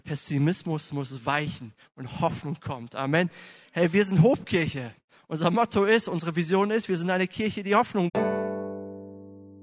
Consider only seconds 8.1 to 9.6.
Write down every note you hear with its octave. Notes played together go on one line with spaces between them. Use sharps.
G2 A3 F#5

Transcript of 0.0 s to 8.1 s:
Pessimismus muss weichen und Hoffnung kommt. Amen. Hey, wir sind Hobkirche. Unser Motto ist, unsere Vision ist, wir sind eine Kirche, die Hoffnung